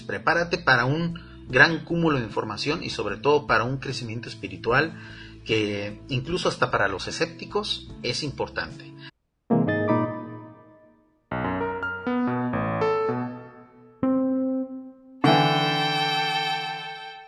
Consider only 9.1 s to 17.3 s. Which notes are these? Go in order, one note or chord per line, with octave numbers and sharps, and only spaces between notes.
C3 E3 G#3 A#3 C4
G#2 D#4 G#4 D#5 A6
A#2 D#4 B5 D6
B1
F#2
A#4
F6
B3
B2
A1
A4
B2
C4
D3 E3 A4 G5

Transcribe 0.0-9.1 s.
Prepárate para un gran cúmulo de información y sobre todo para un crecimiento espiritual que incluso hasta para los escépticos es importante.